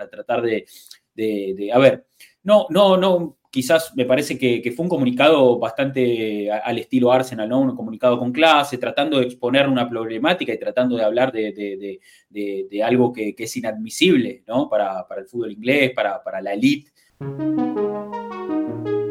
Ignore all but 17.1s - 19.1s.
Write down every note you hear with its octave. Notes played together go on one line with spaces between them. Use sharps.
C#3
D#4
B3
G#3
G#3
A#4
F#4
D#4
A#2
G#4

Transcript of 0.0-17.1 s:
tratar de, de, a ver, no, no, no, quizás me parece que, fue un comunicado bastante al estilo Arsenal, ¿no? Un comunicado con clase, tratando de exponer una problemática y tratando de hablar de, algo que, es inadmisible, ¿no? Para, el fútbol inglés, para, la elite